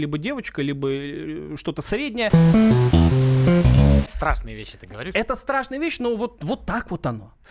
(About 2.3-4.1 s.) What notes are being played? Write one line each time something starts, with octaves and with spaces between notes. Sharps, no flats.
E3
A3
B2
E2
C3
F3
B1
C#2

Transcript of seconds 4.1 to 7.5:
Страшные вещи ты говоришь. Это страшная вещь, но вот, вот так вот оно.